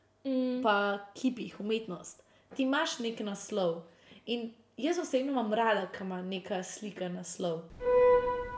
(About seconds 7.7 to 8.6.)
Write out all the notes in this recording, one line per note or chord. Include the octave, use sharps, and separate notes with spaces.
B4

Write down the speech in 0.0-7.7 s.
Mm, pa kipih, umetnost. Ti imaš nek naslov. In jaz osebno imam rada, ko ima neka slika naslov.